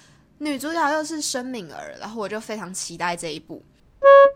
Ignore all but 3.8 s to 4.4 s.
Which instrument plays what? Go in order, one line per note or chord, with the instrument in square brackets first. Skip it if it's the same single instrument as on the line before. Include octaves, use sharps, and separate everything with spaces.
[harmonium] C#5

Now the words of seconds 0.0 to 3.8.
女主角又是申敏儿，然后我就非常期待这一部。